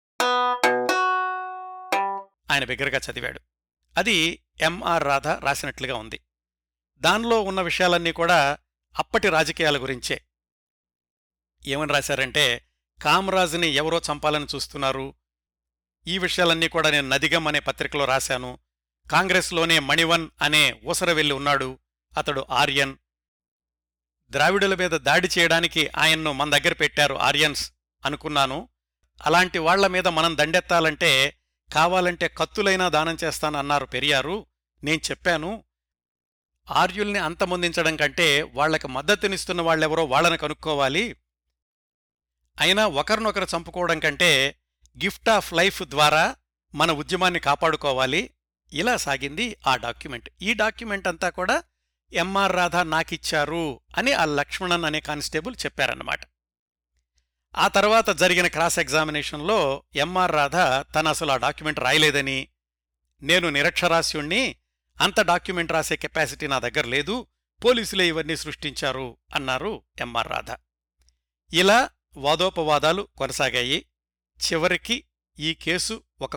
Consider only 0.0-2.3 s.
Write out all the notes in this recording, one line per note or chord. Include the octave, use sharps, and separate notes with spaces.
B3
B2
F#4
G3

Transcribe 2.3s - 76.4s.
ఆయన బిగ్గరగా చదివాడు. అది ఎంఆర్ రాధ రాసినట్లుగా ఉంది. దానిలో ఉన్న విషయాలన్నీ కూడా అప్పటి రాజకీయాల గురించే. ఏమని రాశారంటే కామరాజుని ఎవరో చంపాలని చూస్తున్నారు. ఈ విషయాలన్నీ కూడా నేను నదిగం అనే పత్రికలో రాశాను. కాంగ్రెస్లోనే మణివన్ అనే ఊసరవెల్లి ఉన్నాడు. అతడు ఆర్యన్. ద్రావిడుల మీద దాడి చేయడానికి ఆయన్ను మన దగ్గర పెట్టారు ఆర్యన్స్ అనుకున్నాను. అలాంటి వాళ్ళ మీద మనం దండెత్తాలంటే కావాలంటే కత్తులైనా దానం చేస్తానన్నారు పెరియారు. నేను చెప్పాను ఆర్యుల్ని అంతమొందించడం కంటే వాళ్ళకు మద్దతునిస్తున్న వాళ్ళెవరో వాళ్ళను కనుక్కోవాలి. అయినా ఒకరినొకరు చంపుకోవడం కంటే గిఫ్ట్ ఆఫ్ లైఫ్ ద్వారా మన ఉద్యమాన్ని కాపాడుకోవాలి. ఇలా సాగింది ఆ డాక్యుమెంట్. ఈ డాక్యుమెంట్ అంతా కూడా ఎంఆర్ రాధ నాకిచ్చారు అని ఆ లక్ష్మణన్ అనే కానిస్టేబుల్ చెప్పారన్నమాట. ఆ తర్వాత జరిగిన క్రాస్ ఎగ్జామినేషన్లో ఎంఆర్ రాధ తను అసలు ఆ డాక్యుమెంట్ రాయలేదని నేను నిరక్షరాస్యుణ్ణి అంత డాక్యుమెంట్ రాసే కెపాసిటీ నా దగ్గర లేదు పోలీసులే ఇవన్నీ సృష్టించారు అన్నారు ఎంఆర్ రాధ. ఇలా వాదోపవాదాలు కొనసాగాయి. చివరికి ఈ కేసు ఒక